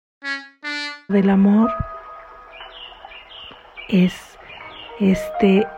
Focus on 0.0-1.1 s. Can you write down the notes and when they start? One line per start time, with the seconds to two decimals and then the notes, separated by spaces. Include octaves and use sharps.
0.24 C#4
0.64 D4